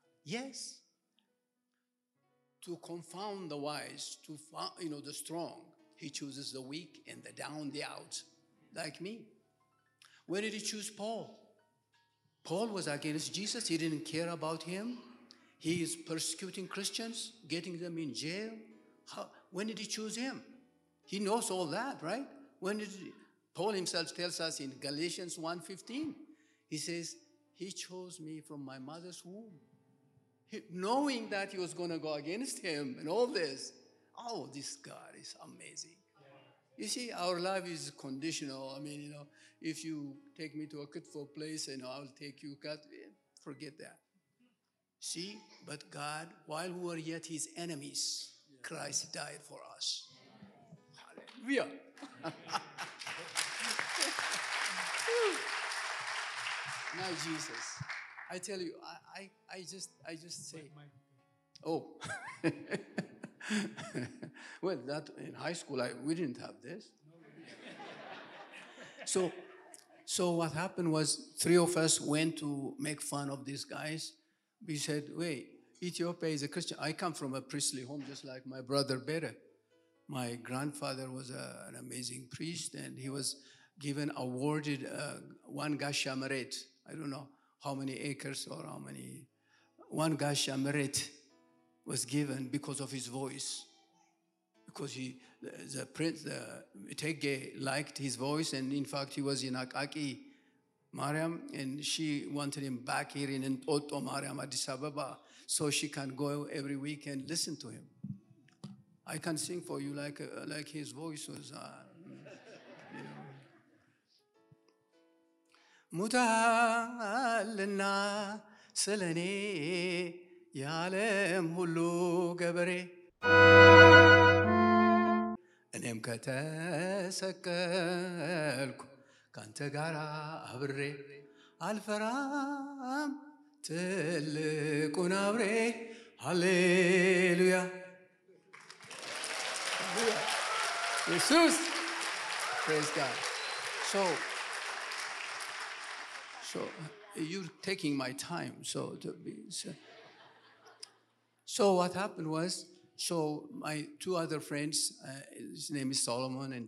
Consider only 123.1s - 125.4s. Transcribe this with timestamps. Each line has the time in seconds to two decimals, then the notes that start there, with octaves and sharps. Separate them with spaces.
123.27 G2 E4 B4 F#5 D#6 F#6
124.42 A3 F4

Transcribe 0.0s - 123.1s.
Yes, to confound the wise, to you know the strong. He chooses the weak and the down, the out, like me. Where did he choose Paul? Paul was against Jesus. He didn't care about him. He is persecuting Christians, getting them in jail. How, when did he choose him? He knows all that, right? When did Paul himself tells us in Galatians 1:15, he says, He chose me from my mother's womb. He- knowing that he was going to go against him and all this. Oh, this God is amazing. You see, our life is conditional. I mean, you know, if you take me to a beautiful place and you know, I'll take you, God, eh, forget that. See, but God, while we were yet his enemies, Christ died for us. Hallelujah. now, Jesus, I tell you, I, I, I just, I just say, oh. well, that in high school, I, we didn't have this. so, so what happened was three of us went to make fun of these guys. We said, wait, Ethiopia is a Christian. I come from a priestly home, just like my brother Bere. My grandfather was a- an amazing priest, and he was given awarded uh, one gashameret. I don't know how many acres or how many. One gashameret was given because of his voice. Because he, the, the prince, the Tege liked his voice, and in fact, he was in Akaki, Mariam, and she wanted him back here in Otto Mariam, Addis Ababa, so she can go every week and listen to him. I can sing for you like, uh, like his voice was. Uh. ሙታልና ስለኔ የዓለም ሁሉ ገበሬ